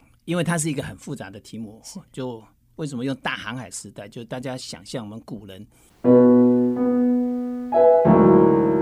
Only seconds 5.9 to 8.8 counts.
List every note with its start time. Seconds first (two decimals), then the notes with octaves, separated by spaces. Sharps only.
6.04 B2 B4
6.76 B3
7.72 B4 E5 G#5
8.05 D2 G#2 E3 F#3 A#3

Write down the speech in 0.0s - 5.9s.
因为它是一个很复杂的题目，就为什么用大航海时代？就大家想象我们古人，